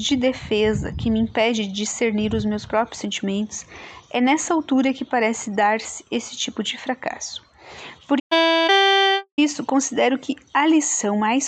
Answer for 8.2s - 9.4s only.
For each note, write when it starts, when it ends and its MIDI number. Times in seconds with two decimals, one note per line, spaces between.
8.32 8.66 64
8.68 9.16 67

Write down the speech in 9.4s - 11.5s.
isso, considero que a lição mais